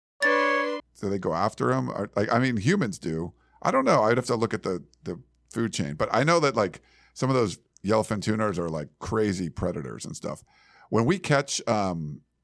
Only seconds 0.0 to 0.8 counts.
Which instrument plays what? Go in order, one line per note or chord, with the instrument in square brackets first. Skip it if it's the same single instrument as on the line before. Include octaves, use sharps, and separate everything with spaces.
[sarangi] D4 [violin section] B4 C6 [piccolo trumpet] C#5 [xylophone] A6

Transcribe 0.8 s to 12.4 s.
do they go after them? Or, like I mean, humans do. I don't know. I'd have to look at the the food chain, but I know that like some of those yellowfin tuners are like crazy predators and stuff. When we catch um,